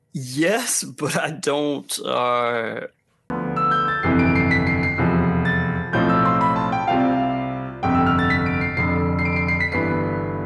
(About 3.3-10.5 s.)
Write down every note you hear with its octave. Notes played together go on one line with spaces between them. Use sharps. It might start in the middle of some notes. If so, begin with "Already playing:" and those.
Already playing: D2 D3 F3 B3
E6
G6
A6
G1 F2 C3 E3 C7
D7
C7
B6
C7
C7
F1 E2 C3 F3
A6
B1 A2 F3 C4 F4 G6
E6
C6
B5
A5
G5
C2 C3 G3 C4 F4 F5
G1 F2 C3 G5
E6
F6
A6
B6
D7
C7
F1 F2 D3 C7
C7
D7
C7
C7
B6
G1 G2 E3 B3 C7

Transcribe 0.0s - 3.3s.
yes, but I don't. Uh, uh,